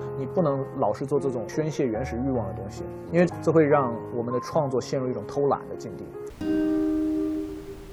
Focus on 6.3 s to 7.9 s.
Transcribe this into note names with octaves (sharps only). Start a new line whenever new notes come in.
D#4 G4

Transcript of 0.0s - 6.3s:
你不能老是做这种宣泄原始欲望的东西，因为这会让我们的创作陷入一种偷懒的境地。